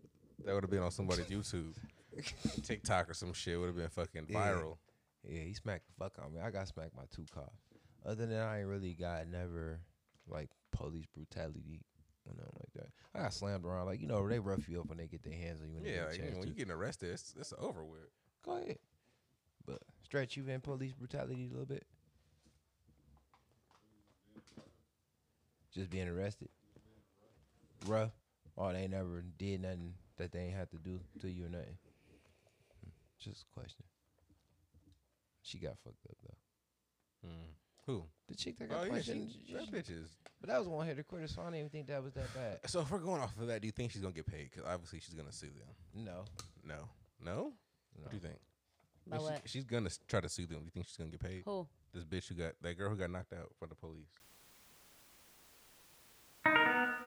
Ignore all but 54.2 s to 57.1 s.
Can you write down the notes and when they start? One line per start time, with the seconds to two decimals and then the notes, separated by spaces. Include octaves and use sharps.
56.46 D#4
56.56 A#4
56.66 B3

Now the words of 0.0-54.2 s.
That would have been on somebody's YouTube, TikTok or some shit. Would have been fucking viral. Yeah, he smacked the fuck out me. I got smacked by two cops. Other than that, I ain't really got never like police brutality or nothing like that. I got slammed around, like you know, they rough you up when they get their hands on you. When Yeah, like, you know, when you getting arrested, it's, it's over with. Go ahead. But stretch, you been police brutality a little bit. Just being arrested. Rough. Or they never did nothing that they ain't have to do to you or nothing. Hmm, Just a question. She got fucked up though. Who? The chick that Oh got yeah, punched she, in, that bitch is. but that was one hitter quitter, so I don't even think that was that bad. So if we're going off of that, do you think she's gonna get paid? Because obviously she's gonna sue them. No, No, no. What do you think? By If she- what? she's gonna try to sue them. You think she's gonna get paid? Who? This bitch who got that girl who got knocked out for the police.